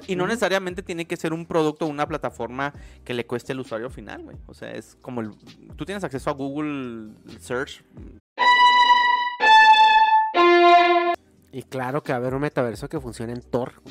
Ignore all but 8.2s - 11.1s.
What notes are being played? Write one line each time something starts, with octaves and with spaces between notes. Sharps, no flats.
B5
A5
F4